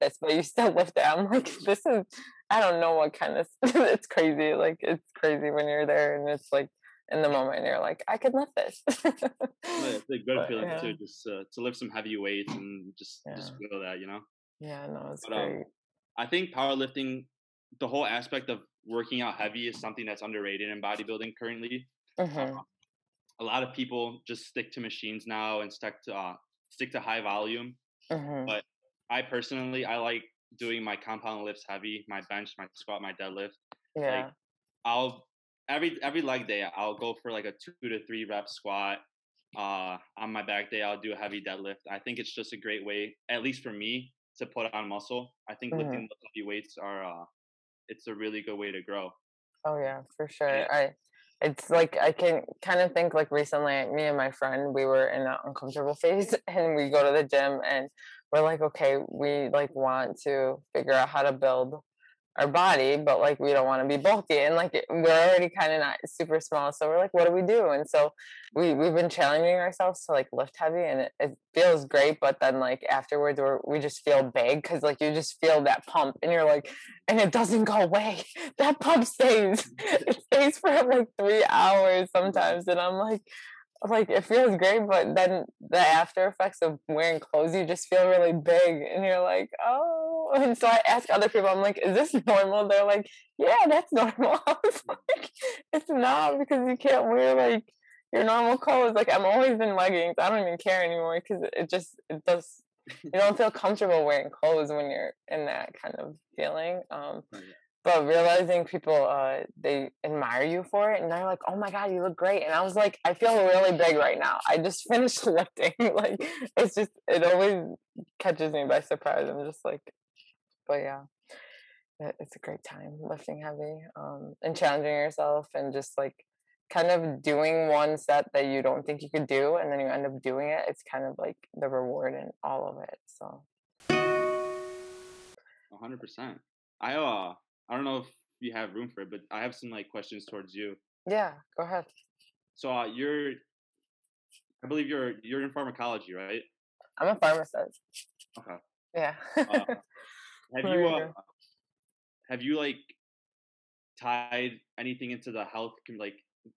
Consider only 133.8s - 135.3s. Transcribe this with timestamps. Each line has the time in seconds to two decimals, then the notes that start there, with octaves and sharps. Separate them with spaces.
133.90 F#4 D#5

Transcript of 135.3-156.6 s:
100% i uh i don't know if you have room for it, but I have some like questions towards you. Yeah, go ahead. So uh, you're, I believe you're you're in pharmacology, right? I'm a pharmacist. Okay. Yeah. uh, have you uh, have you like tied anything into the health like